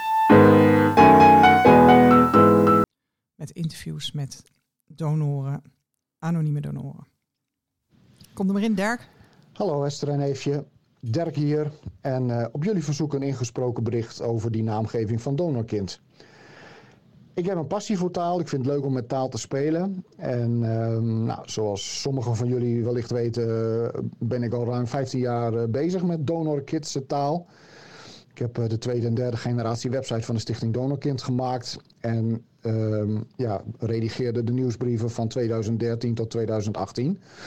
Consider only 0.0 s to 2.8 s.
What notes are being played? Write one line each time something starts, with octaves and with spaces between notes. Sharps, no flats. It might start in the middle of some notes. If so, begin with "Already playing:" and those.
Already playing: A5
G#2 D#3 G#3 B3
F#2 D#3 A3 G#5
G#5
F#5
E2 B2 G#3 B3 G#5
F#5
E6
G#2 E3 G#3 B3 E6
E6